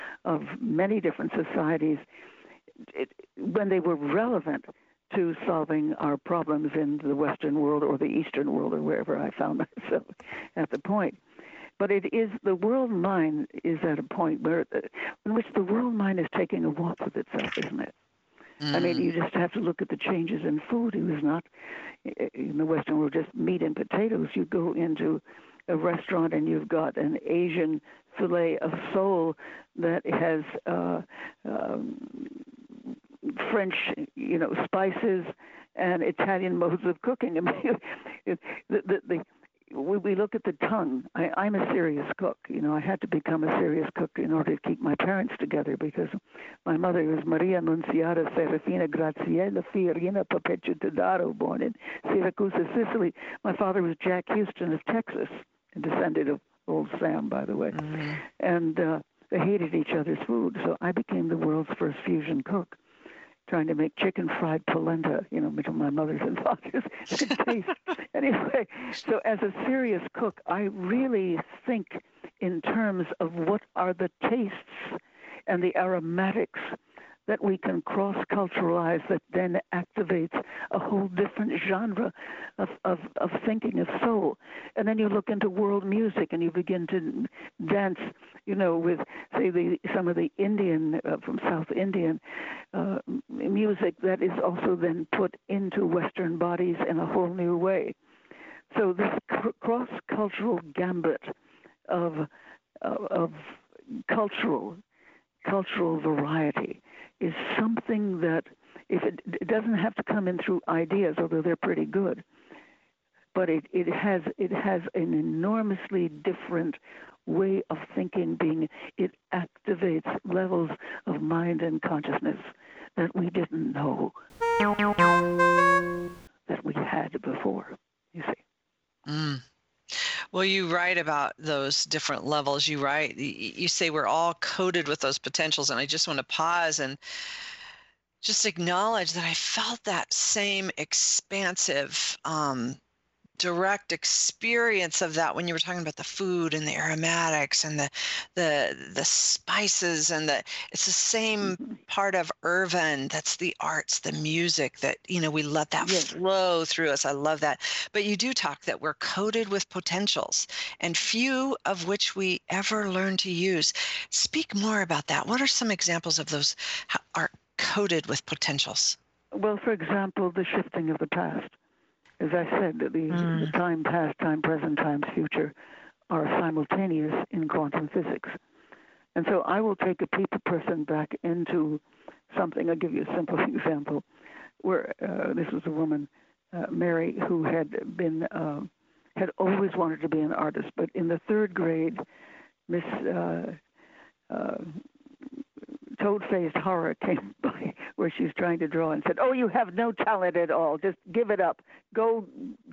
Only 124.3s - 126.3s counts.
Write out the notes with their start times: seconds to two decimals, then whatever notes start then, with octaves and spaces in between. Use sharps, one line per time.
124.41 A#4
124.60 G#3
124.79 G#3
124.98 F3 C5
125.39 C5
125.57 C#5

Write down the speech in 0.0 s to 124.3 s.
of many different societies it, when they were relevant to solving our problems in the Western world or the Eastern world or wherever I found myself at the point. But it is the world mind is at a point where in which the world mind is taking a walk with itself, isn't it? Mm. I mean, you just have to look at the changes in food. It was not in the Western world just meat and potatoes. You go into a restaurant and you've got an Asian fillet of sole that has uh, um, French, you know, spices and Italian modes of cooking. I mean, the, the, the, we, we look at the tongue. I, I'm a serious cook. You know, I had to become a serious cook in order to keep my parents together because my mother was Maria Annunziata Serafina Graziella Fiorina Perpetua Todaro, born in Syracuse, Sicily. My father was Jack Houston of Texas, a descendant of old Sam, by the way. Mm-hmm. And uh, they hated each other's food, so I became the world's first fusion cook trying to make chicken fried polenta, you know, between my mother's and father's taste. anyway, so as a serious cook, I really think in terms of what are the tastes and the aromatics that we can cross culturalize that then activates a whole different genre of, of, of thinking of soul. And then you look into world music and you begin to dance, you know, with, say, the, some of the Indian, uh, from South Indian uh, music that is also then put into Western bodies in a whole new way. So this cr- cross cultural gambit of, of, of cultural cultural variety is something that if it, it doesn't have to come in through ideas, although they're pretty good, but it, it has it has an enormously different way of thinking being it activates levels of mind and consciousness that we didn't know